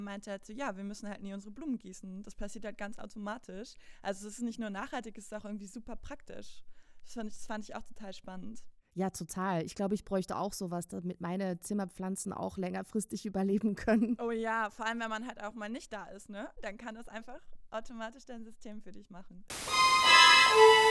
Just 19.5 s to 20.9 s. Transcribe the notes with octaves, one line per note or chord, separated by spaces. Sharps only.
C6 D#6
B5 C6 D#6 E6 G#6 A6
A4 B5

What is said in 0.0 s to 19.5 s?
meinte halt so, ja, wir müssen halt nie unsere Blumen gießen. Das passiert halt ganz automatisch. Also es ist nicht nur nachhaltig, es ist auch irgendwie super praktisch. Das fand ich, das fand ich auch total spannend. Ja, total. Ich glaube, ich bräuchte auch sowas, damit meine Zimmerpflanzen auch längerfristig überleben können. Oh ja, vor allem, wenn man halt auch mal nicht da ist, ne? Dann kann das einfach automatisch dein System für dich machen.